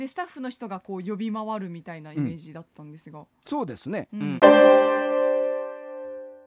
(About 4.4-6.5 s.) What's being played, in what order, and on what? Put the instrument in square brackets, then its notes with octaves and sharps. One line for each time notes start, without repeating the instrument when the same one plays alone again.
[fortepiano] D4 G4 C5 D5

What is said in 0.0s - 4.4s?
でスタッフの人がこう呼び回るみたいなイメージだったんですが、そうですね、うん。